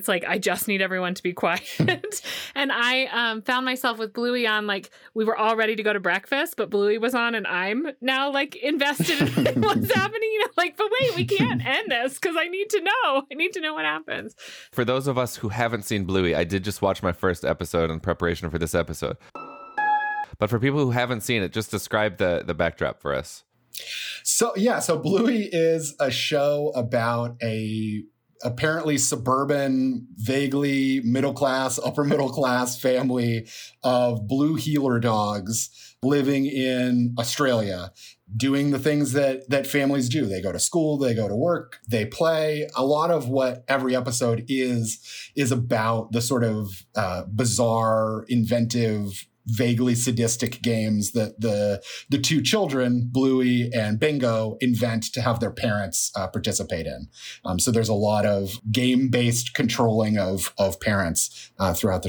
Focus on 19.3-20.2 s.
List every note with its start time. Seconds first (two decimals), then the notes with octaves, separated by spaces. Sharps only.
19.35 E6
19.77 G#5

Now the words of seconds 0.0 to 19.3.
It's like I just need everyone to be quiet. and I um, found myself with Bluey on like we were all ready to go to breakfast, but Bluey was on and I'm now like invested in what's happening, you know, like but wait, we can't end this cuz I need to know. I need to know what happens. For those of us who haven't seen Bluey, I did just watch my first episode in preparation for this episode.